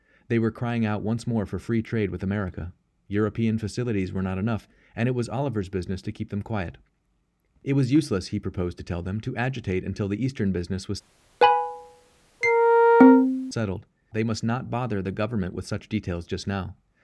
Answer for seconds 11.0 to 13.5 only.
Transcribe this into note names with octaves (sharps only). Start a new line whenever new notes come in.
B4 G#5 B5
A#4 C7
C4